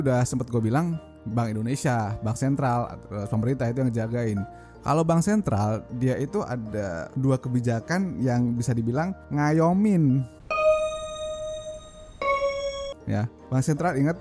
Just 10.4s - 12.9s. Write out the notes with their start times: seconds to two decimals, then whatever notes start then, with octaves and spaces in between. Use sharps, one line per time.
10.51 D#5
12.22 C#5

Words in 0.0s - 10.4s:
udah sempat gue bilang Bank Indonesia, Bank Sentral, pemerintah itu yang jagain. Kalau Bank Sentral dia itu ada dua kebijakan yang bisa dibilang ngayomin